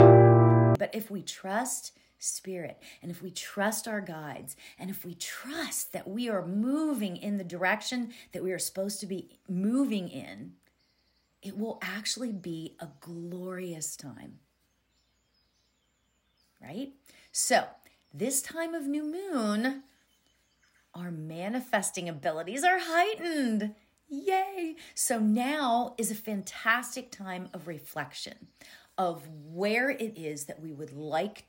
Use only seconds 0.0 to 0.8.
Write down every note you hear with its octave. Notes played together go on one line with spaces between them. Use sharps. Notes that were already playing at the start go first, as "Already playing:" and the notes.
Already playing: A#2 E4 G4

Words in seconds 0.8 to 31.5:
but if we trust spirit and if we trust our guides and if we trust that we are moving in the direction that we are supposed to be moving in, it will actually be a glorious time. Right? So, this time of new moon, our manifesting abilities are heightened. Yay! So now is a fantastic time of reflection of where it is that we would like